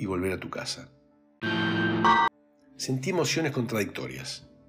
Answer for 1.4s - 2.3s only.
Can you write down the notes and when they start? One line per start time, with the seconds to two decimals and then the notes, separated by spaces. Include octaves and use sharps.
1.43 A2 F3 G6
2.05 A#5 C#6 D6 G6 B6